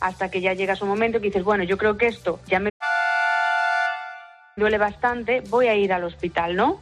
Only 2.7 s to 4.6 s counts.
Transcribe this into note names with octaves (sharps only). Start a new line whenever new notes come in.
F5 F#5 A5 D6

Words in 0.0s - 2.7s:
hasta que ya llegas un momento que dices, bueno, yo creo que esto ya me